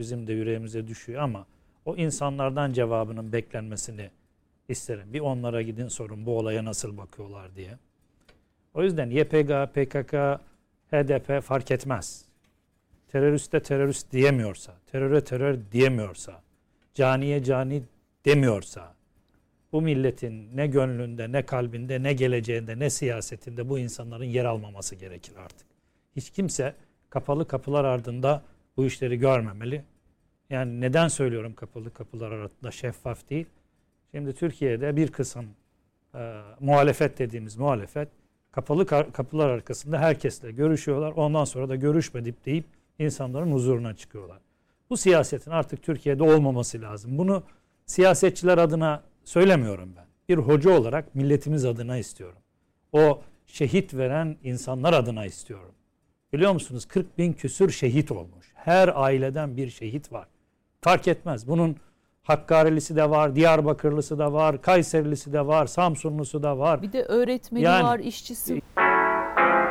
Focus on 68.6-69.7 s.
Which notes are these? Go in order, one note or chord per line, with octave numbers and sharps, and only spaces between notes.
F#3 A3 C#4 E4
E3 F3 G#3 C4 C#4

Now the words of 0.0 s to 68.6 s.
bizim de yüreğimize düşüyor ama o insanlardan cevabının beklenmesini isterim. Bir onlara gidin sorun bu olaya nasıl bakıyorlar diye. O yüzden YPG, PKK, HDP fark etmez. Teröriste terörist diyemiyorsa, teröre terör diyemiyorsa, caniye cani demiyorsa, bu milletin ne gönlünde, ne kalbinde, ne geleceğinde, ne siyasetinde bu insanların yer almaması gerekir artık. Hiç kimse kapalı kapılar ardında bu işleri görmemeli. Yani neden söylüyorum kapalı kapılar ardında şeffaf değil? Şimdi Türkiye'de bir kısım e, muhalefet dediğimiz muhalefet kapalı kapılar arkasında herkesle görüşüyorlar. Ondan sonra da görüşmedik deyip insanların huzuruna çıkıyorlar. Bu siyasetin artık Türkiye'de olmaması lazım. Bunu siyasetçiler adına söylemiyorum ben. Bir hoca olarak milletimiz adına istiyorum. O şehit veren insanlar adına istiyorum. Biliyor musunuz 40 bin küsür şehit olmuş. Her aileden bir şehit var. Fark etmez. Bunun Hakkari'lisi de var, Diyarbakırlısı da var, Kayserilisi de var, Samsunlusu da var. Bir de öğretmeni Yani- var, işçisi